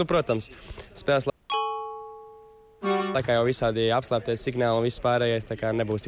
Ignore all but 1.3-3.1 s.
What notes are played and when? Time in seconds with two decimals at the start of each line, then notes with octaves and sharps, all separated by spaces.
1.50 A4 G#5 C#6
2.83 G3 F#4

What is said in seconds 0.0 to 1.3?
nu, protams, spēles